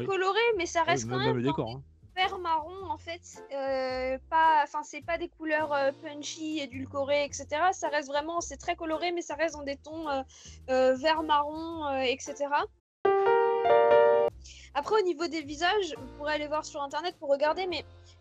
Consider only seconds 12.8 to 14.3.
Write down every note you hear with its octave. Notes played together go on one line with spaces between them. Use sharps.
G4
A#4
F5
A#4 D5
A#4 D5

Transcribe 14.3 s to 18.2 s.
Après au niveau des visages, vous pourrez aller voir sur internet pour regarder, mais